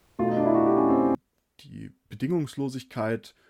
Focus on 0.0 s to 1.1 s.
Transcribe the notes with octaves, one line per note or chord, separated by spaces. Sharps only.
B2 F#3 A3 F4
D#4
D4
E4
F#4
G4
C#4
C4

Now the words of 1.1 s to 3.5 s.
die Bedingungslosigkeit